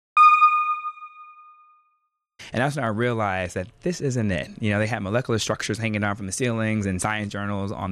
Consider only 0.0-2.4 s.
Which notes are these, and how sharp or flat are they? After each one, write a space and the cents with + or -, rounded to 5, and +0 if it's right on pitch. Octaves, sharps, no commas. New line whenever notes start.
D#6 -30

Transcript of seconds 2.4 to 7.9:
And that's when I realized that this isn't it. You know, they had molecular structures hanging down from the ceilings and science journals on